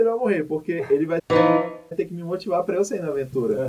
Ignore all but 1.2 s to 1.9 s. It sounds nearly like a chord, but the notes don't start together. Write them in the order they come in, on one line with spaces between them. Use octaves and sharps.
E3 D#4 F3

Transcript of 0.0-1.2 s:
vai morrer, porque ele vai